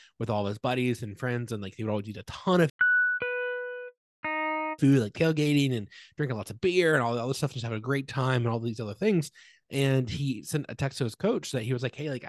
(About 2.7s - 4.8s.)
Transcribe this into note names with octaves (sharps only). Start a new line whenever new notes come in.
F#6
B4
D#4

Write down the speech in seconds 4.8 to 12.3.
food like tailgating and drinking lots of beer and all the other stuff just having a great time and all these other things. And he sent a text to his coach that he was like hey like I